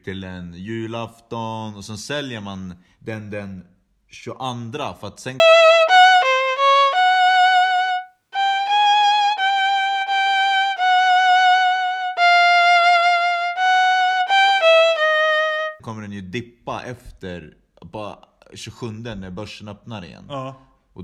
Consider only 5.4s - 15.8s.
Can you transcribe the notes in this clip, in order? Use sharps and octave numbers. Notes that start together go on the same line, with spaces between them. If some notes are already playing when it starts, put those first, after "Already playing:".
Already playing: E5
F#5
C5
C#5
F#5
G5
G#5
G5
G5
F#5
F5
F#5
G5
E5
D#5